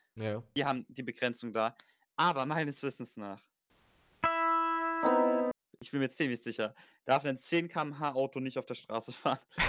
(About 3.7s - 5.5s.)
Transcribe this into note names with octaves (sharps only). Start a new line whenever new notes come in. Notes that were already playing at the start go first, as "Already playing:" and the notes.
E4 E5
B3 C4 D#4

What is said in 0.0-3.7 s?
Ja. Die haben die Begrenzung da. Aber meines Wissens nach,